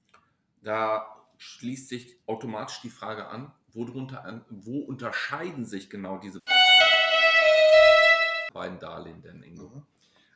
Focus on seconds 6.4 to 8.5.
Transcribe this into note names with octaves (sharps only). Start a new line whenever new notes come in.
F#5
E5
E5
D#5
E5